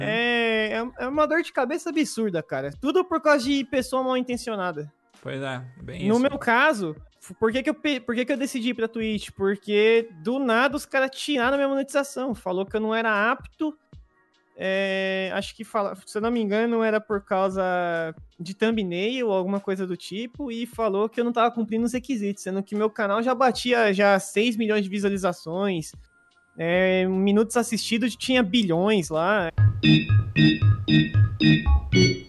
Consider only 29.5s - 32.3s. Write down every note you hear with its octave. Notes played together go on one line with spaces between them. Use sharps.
G#2
D#3 A3 D#4
G#2
D#3 A3 D#4
G#2
D#3 A3 D#4
G#2
D#3 A3 D#4
C#2
B2 F#3 C#4 F#4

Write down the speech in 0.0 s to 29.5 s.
É, é, é uma dor de cabeça absurda, cara. Tudo por causa de pessoa mal intencionada. Pois é, bem No isso. meu caso, por que, que, eu, por que, que eu decidi ir pra Twitch? Porque do nada os caras tiraram a minha monetização. Falou que eu não era apto. É, acho que, fala, se eu não me engano, era por causa de thumbnail ou alguma coisa do tipo. E falou que eu não tava cumprindo os requisitos, sendo que meu canal já batia já 6 milhões de visualizações. É, minutos assistidos tinha bilhões lá.